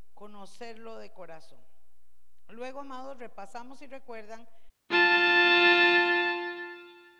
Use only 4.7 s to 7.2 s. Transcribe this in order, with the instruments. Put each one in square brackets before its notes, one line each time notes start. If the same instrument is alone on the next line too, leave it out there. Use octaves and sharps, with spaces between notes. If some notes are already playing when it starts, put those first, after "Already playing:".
[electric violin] F4 A5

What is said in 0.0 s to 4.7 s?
conocerlo de corazón. Luego, amados, repasamos y recuerdan